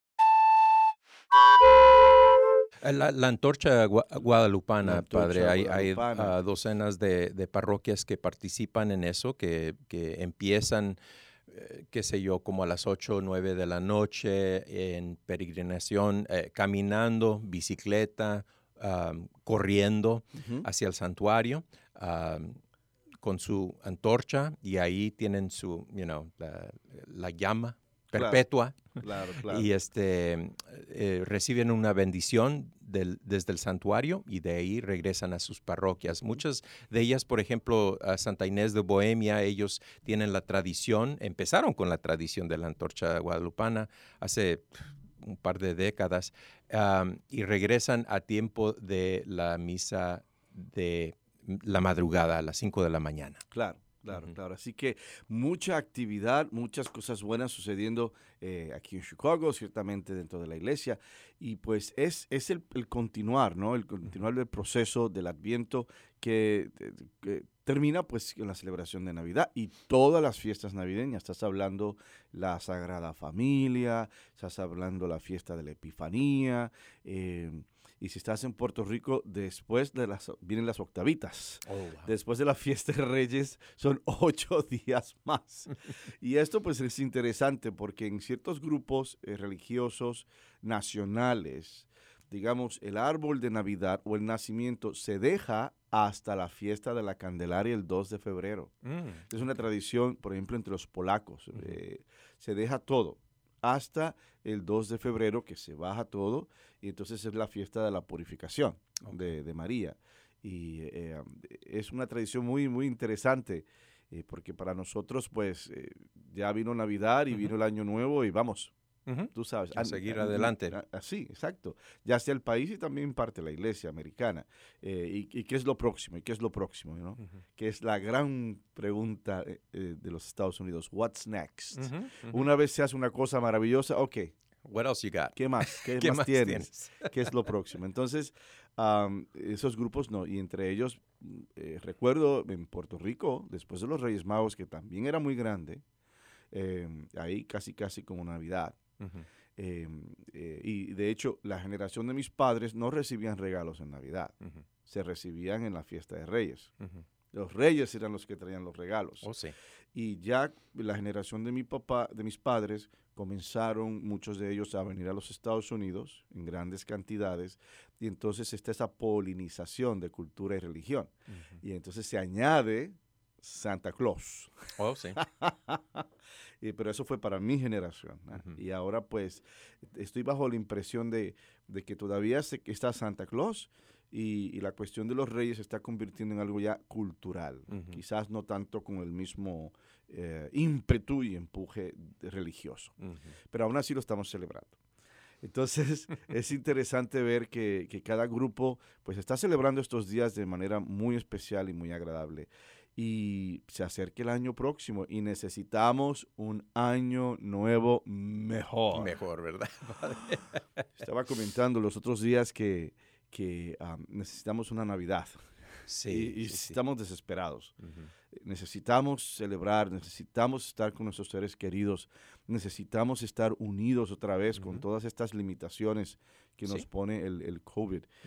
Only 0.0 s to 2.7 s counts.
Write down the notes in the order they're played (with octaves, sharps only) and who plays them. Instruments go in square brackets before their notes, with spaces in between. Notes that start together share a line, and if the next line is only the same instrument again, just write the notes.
[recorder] A5
[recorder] B5 [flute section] C#6 G6
[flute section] A4 C5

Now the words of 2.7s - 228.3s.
Eh, La, la antorcha gua- guadalupana, La antorcha padre. Hay, hay, guadalupana. ah, docenas de, de parroquias que participan en eso, que, que empiezan, eh, qué sé yo, como a las 8 o 9 de la noche en peregrinación, eh, caminando, bicicleta, ah, corriendo Ujú. hacia el santuario. ah, con su antorcha y ahí tienen su, you know, la, la llama perpetua. Claro, claro. Y este, eh, reciben una bendición del- desde el santuario y de ahí regresan a sus parroquias. Muchas de ellas, por ejemplo, a Santa Inés de Bohemia, ellos tienen la tradición, empezaron con la tradición de la antorcha guadalupana hace un par de décadas y regresan a tiempo de la misa de la madrugada a las 5 de la mañana. Claro, claro, claro. Así que mucha actividad, muchas cosas buenas sucediendo eh, aquí en Chicago, ciertamente dentro de la iglesia. Y pues es, es el, el continuar, ¿no? El continuar del proceso del Adviento que, que termina pues en la celebración de Navidad y todas las fiestas navideñas. Estás hablando la Sagrada Familia, estás hablando la fiesta de la Epifanía. eh, y si estás en Puerto Rico, después de las vienen las octavitas. Después de la fiesta de Reyes son ocho días más. Y esto pues es interesante porque en ciertos grupos eh, religiosos nacionales, digamos, el árbol de Navidad o el nacimiento se deja hasta la fiesta de la Candelaria el 2 de febrero. Mm. Es una tradición, por ejemplo, entre los polacos. eh, se deja todo hasta el 2 de febrero que se baja todo y entonces es la fiesta de la purificación de, de María. Y eh, es una tradición muy, muy interesante eh, porque para nosotros pues eh, ya vino Navidad y vino el Año Nuevo y vamos, Tú sabes. A an- seguir an- adelante. a- Así, exacto. Ya sea el país y también parte de la iglesia americana. Eh, y, y qué es lo próximo? ¿Y qué es lo próximo? ¿no? Que es la gran pregunta eh, eh, de los Estados Unidos. What's next? Ujú, ujú. Una vez se hace una cosa maravillosa, ok, What else you got? ¿qué más? ¿Qué, ¿Qué más, tienes? tienes? ¿Qué es lo próximo? Entonces, esos grupos no, y entre ellos, eh, recuerdo en Puerto Rico, después de los Reyes Magos, que también era muy grande, eh, ahí casi, casi como Navidad. Eh, eh, y de hecho, la generación de mis padres no recibían regalos en Navidad, se recibían en la fiesta de Reyes. Los reyes eran los que traían los regalos. Oh, sí. Y ya la generación de mi papá, de mis padres, comenzaron muchos de ellos a venir a los Estados Unidos en grandes cantidades. Y entonces está esa polinización de cultura y religión. Y entonces se añade Santa Claus. Oh, sí. Y- pero eso fue para mi generación. Y ahora pues estoy bajo la impresión de, de que todavía se, está Santa Claus y, y la cuestión de los reyes se está convirtiendo en algo ya cultural. Quizás no tanto con el mismo eh, ímpetu y empuje religioso. Pero aún así lo estamos celebrando. Entonces es interesante ver que, que cada grupo pues está celebrando estos días de manera muy especial y muy agradable. Y se acerca el año próximo y necesitamos un año nuevo mejor. Mejor, ¿verdad? Estaba comentando los otros días que, que am, necesitamos una Navidad Sí. y, y sí, sí. estamos desesperados. Necesitamos celebrar, necesitamos estar con nuestros seres queridos, necesitamos estar unidos otra vez con todas estas limitaciones que nos pone el, el COVID.